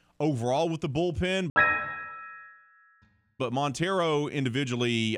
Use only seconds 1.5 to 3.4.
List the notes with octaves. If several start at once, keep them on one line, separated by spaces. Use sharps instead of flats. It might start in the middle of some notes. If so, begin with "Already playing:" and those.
E6 G#6 A#6 D#7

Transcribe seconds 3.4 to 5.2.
but Montero individually,